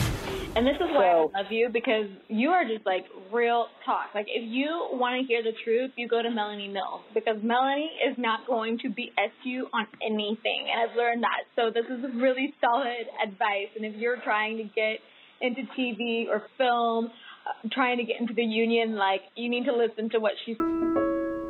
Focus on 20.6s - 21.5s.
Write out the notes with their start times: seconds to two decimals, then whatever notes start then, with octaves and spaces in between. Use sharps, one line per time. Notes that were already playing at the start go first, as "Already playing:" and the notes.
Already playing: E4 E6
20.82 E4
20.96 C#5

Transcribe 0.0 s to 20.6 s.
And this is why So- I love you because you are just like real talk. Like if you want to hear the truth, you go to Melanie Mills because Melanie is not going to BS you on anything. And I've learned that. So this is really solid advice. And if you're trying to get into TV or film, uh, trying to get into the union, like you need to listen to what she's